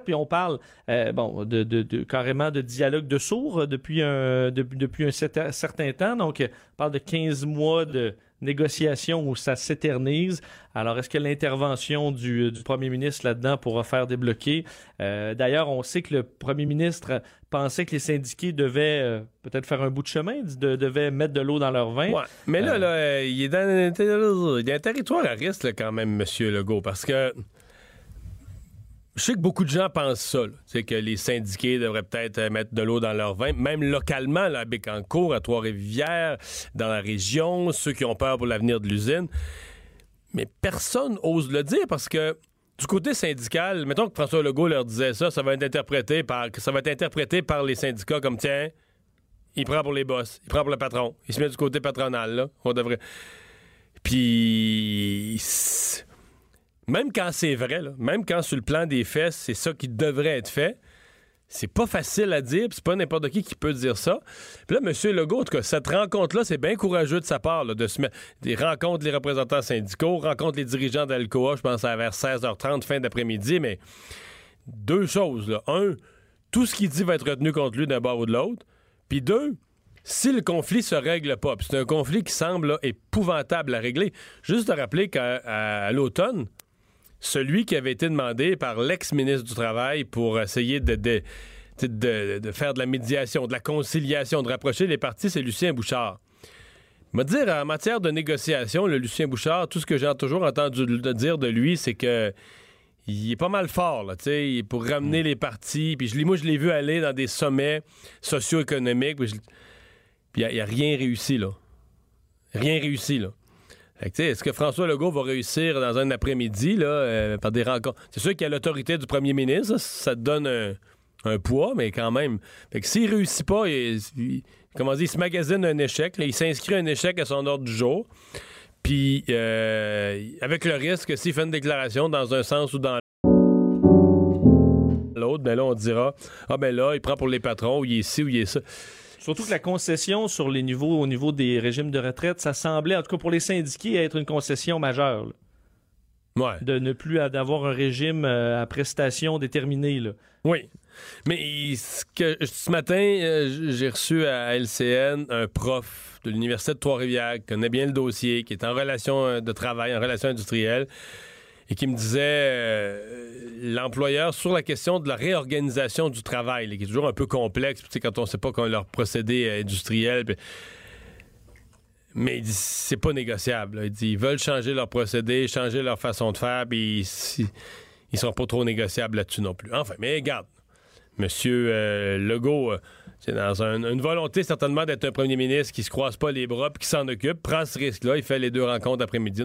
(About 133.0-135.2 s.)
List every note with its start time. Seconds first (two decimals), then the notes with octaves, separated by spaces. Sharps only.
133.24 F#3 B3 D4 A4
133.83 F#2 E3 G3 D4 F#4
134.42 E2 B2 A3 C4